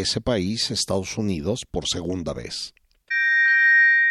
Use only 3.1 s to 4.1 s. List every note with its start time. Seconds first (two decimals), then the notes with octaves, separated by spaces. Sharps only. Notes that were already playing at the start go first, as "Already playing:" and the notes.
Already playing: G6 A#6 D7
3.46 G6 A#6 D7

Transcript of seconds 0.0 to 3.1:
ese país, Estados Unidos, por segunda vez.